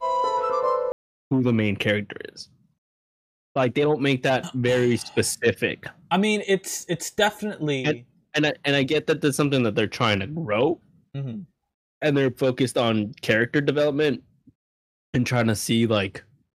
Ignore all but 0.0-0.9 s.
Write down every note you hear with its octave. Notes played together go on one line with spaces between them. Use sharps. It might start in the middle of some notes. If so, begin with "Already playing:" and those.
Already playing: B4 C5 E5 B5
A4
B4 E6
C5 D6
B4 D5 C6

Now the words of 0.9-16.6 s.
who the main character is. Like they don't make that very specific. I mean, it's it's definitely. And I, and I get that that's something that they're trying to grow Mhm. and they're focused on character development and trying to see like